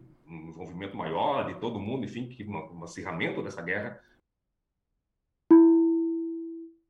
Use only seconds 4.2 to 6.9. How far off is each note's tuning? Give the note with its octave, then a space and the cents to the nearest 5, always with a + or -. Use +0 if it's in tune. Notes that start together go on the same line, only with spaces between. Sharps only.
E4 +5